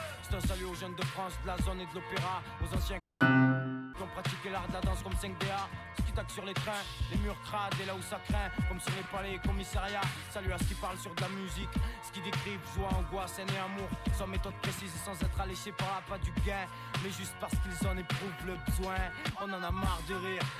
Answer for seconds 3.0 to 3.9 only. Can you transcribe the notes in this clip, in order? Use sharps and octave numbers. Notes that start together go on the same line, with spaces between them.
C3 F#6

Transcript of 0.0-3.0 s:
C'est un salut aux jeunes de France, de la zone et de l'opéra, aux anciens